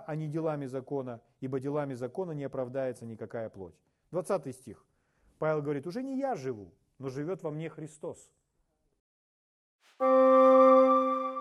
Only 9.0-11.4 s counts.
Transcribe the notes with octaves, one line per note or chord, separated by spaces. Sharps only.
C4 D6